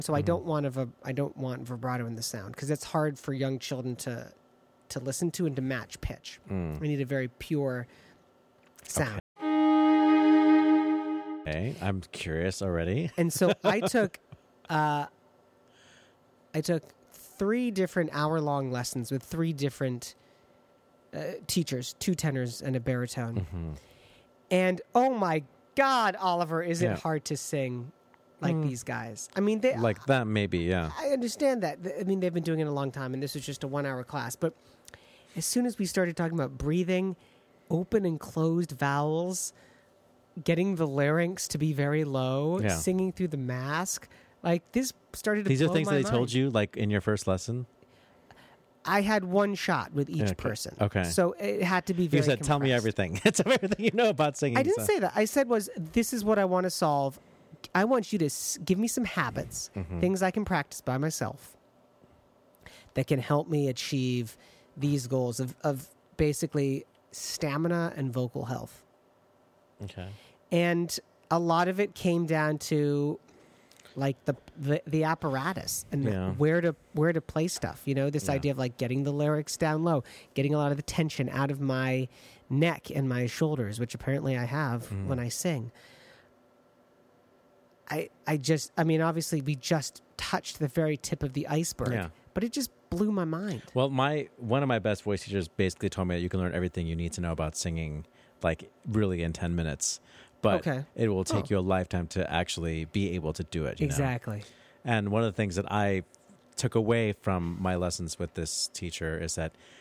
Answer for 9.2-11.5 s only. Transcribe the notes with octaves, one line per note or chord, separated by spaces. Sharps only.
D#4 G#4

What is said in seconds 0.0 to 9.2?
So I don't want a vib- I don't want vibrato in the sound because it's hard for young children to to listen to and to match pitch. Mm. I need a very pure sound.